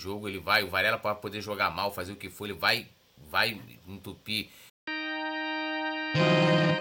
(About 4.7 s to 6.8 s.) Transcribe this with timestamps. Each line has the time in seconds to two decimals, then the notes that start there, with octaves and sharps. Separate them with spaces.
4.87 D#4 G5 A#5
6.15 D#3 F3 F#3 C5 D#5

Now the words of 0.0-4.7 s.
jogo. Ele vai, o Varela para poder jogar mal, fazer o que for, ele vai, vai entupir,